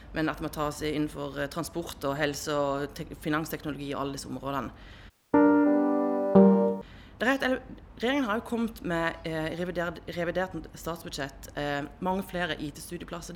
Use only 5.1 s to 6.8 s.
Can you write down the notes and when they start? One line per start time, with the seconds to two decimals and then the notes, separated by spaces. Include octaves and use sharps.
5.34 G2 D4 A#4
5.66 G3 B3
6.35 A#2 G3 A#4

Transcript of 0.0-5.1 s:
men at det må tas innenfor transport og helse og finansteknologi og alle disse områdene.